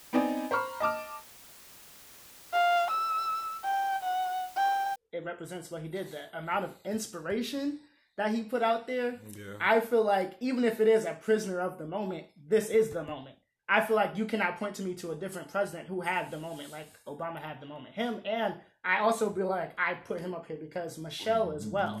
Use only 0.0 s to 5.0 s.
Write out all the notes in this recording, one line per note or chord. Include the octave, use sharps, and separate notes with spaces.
B3 C4 D#4 D5 D#5 G#5
C5 A#5 B5 C#6 F6
D#5 A5 D6 F6
F5
E6
G5
F#5
G5